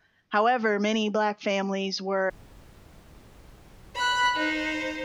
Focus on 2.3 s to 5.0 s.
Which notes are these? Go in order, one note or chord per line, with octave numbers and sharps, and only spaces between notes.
B5 F#6
D#4 C5